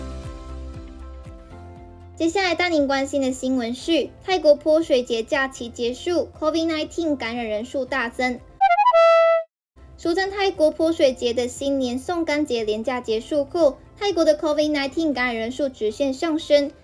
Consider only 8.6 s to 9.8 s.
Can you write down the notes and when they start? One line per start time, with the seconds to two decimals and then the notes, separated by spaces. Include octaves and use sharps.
8.61 G5
8.69 F5
8.77 G#5
8.85 B5
8.93 E5